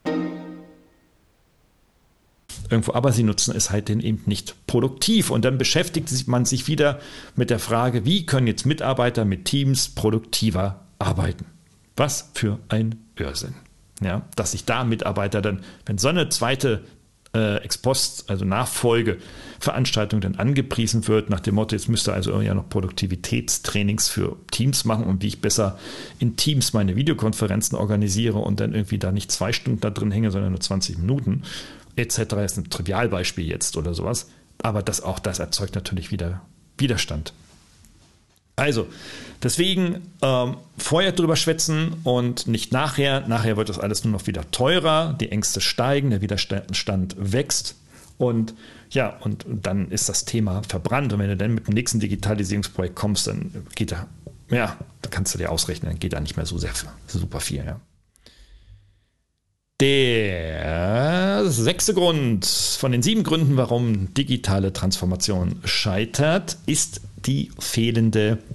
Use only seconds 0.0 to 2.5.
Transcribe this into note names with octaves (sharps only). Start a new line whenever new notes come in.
F3 C4 D#4 A#4